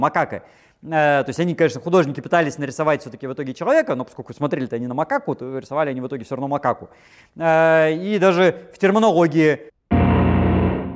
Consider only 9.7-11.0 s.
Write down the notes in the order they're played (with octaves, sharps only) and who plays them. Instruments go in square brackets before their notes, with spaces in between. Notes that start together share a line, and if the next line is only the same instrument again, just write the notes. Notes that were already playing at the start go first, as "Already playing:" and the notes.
[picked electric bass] B1 F2 A#3